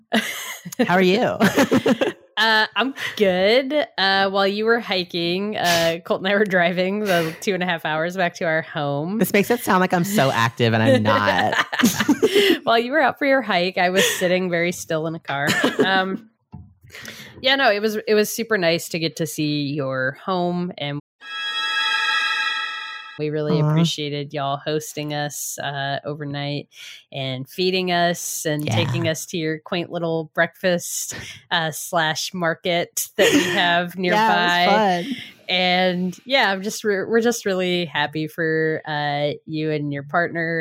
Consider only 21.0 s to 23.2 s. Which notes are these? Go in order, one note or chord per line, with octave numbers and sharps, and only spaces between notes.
A5 D#6 E6 G#6 A#6 B6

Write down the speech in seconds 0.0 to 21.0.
How are you? Uh, I'm good. Uh, while you were hiking, uh, Colt and I were driving the two and a half hours back to our home. this makes it sound like I'm so active and I'm not. While you were out for your hike, I was sitting very still in a car. Um, yeah, no, it was it was super nice to get to see your home, and